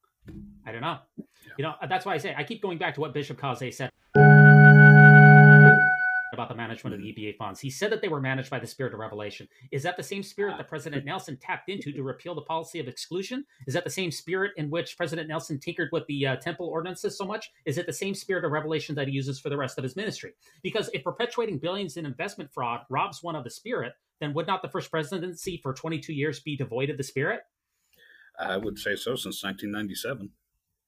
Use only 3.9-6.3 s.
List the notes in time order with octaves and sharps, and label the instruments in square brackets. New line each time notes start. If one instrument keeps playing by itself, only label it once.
[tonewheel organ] D3 G#3 G#4 [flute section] F#5 F#6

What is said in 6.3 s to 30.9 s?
about the management mm-hmm. of the EPA funds. He said that they were managed by the spirit of revelation. Is that the same spirit that President Nelson tapped into to repeal the policy of exclusion? Is that the same spirit in which President Nelson tinkered with the uh, temple ordinances so much? Is it the same spirit of revelation that he uses for the rest of his ministry? Because if perpetuating billions in investment fraud robs one of the spirit, then would not the first presidency for 22 years be devoid of the spirit? I would say so since 1997.